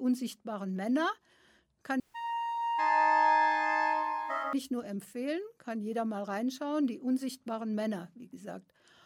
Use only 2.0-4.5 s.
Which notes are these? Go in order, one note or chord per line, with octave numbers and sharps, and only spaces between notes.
A#5
D#4 G#5 A5 C6
C#4 D#5 E5